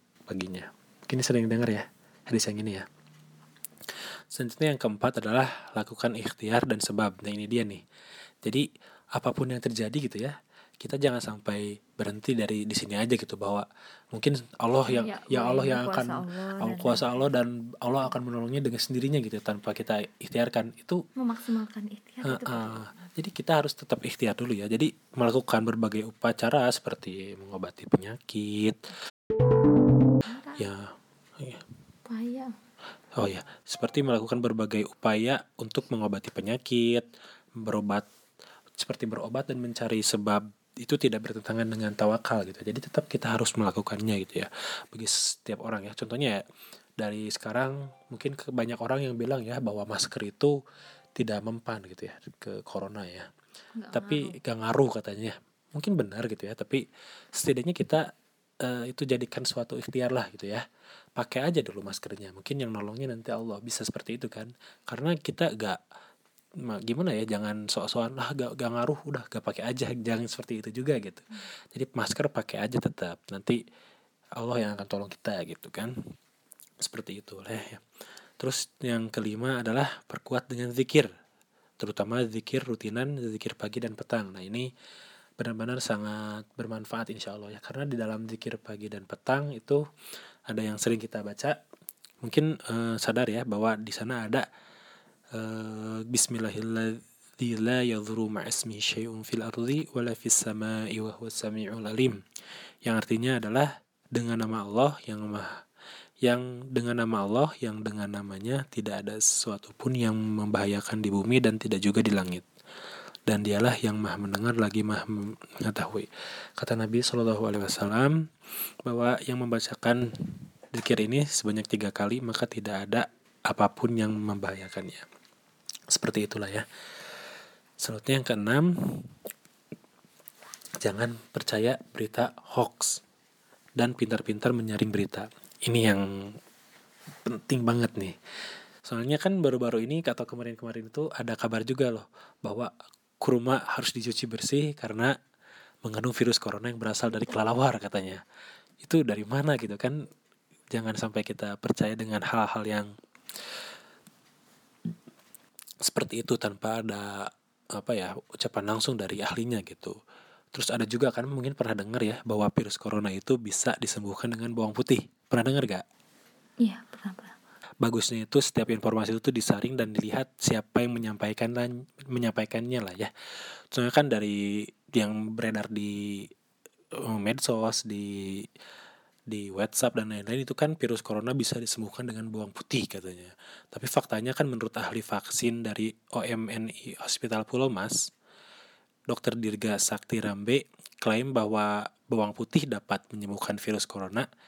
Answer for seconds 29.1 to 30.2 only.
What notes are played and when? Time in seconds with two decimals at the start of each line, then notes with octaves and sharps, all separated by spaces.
29.30 A4
29.39 C3 B4
29.51 A4
29.64 G3 D4
29.76 B3
29.88 C3 C4
30.01 C4